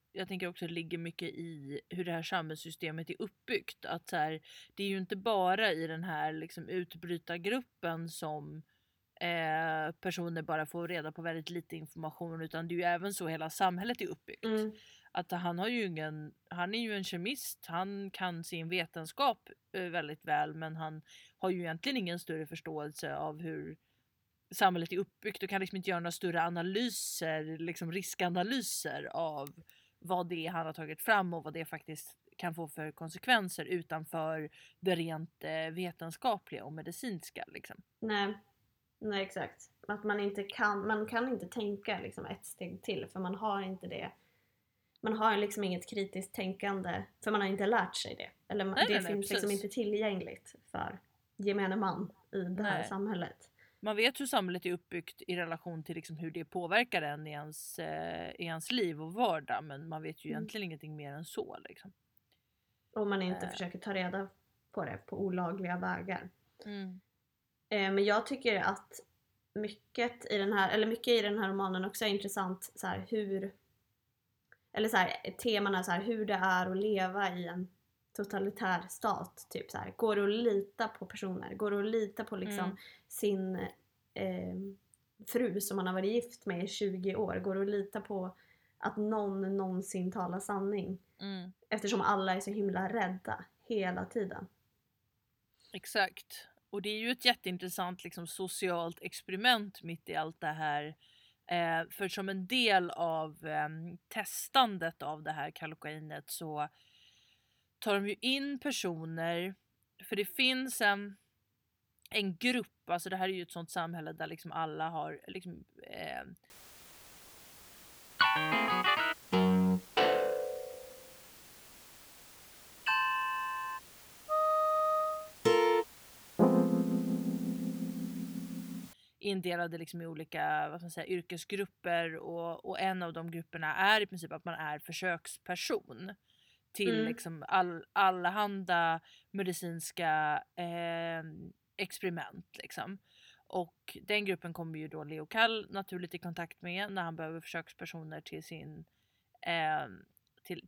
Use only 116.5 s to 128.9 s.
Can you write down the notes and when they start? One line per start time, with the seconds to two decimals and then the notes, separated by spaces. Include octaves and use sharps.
118.21 G5 A5 B5 C#6 F#6
118.36 D#3 C#5 G5
118.52 A3 A#3 C4 E4 G#4
118.68 F#3 B3 G#4
118.84 F#4 G#4 D5
118.97 D#4 E4 A#4 E5 F#6
119.33 F#2 F#3 A#4
119.97 A4 B4 C5 D5 E5 F#5
122.86 A5 C6 G6 A6 E7 F#7
124.31 D#5
125.45 F4 A4 A#4
126.39 F3 G#3 A3 B3 C4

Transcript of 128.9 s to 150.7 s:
indelade liksom i olika vad man säga, yrkesgrupper och, och en av de grupperna är i princip att man är försöksperson till Mm. liksom all, allehanda medicinska eh, experiment. Liksom. Och den gruppen kommer ju då Leo Kall naturligt i kontakt med när han behöver försökspersoner till sin eh, till,